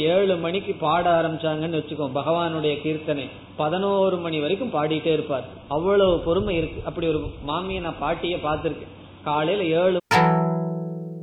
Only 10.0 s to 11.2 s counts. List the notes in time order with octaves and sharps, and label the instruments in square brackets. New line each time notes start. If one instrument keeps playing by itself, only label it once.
[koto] E3 F#3 E4 A4 A#4